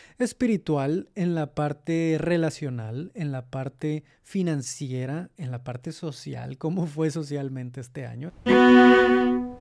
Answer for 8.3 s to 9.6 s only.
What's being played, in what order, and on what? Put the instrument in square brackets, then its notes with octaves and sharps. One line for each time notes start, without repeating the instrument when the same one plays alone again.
[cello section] B3 [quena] F#4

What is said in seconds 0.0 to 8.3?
espiritual, en la parte relacional, en la parte financiera, en la parte social, ¿cómo fue socialmente este año?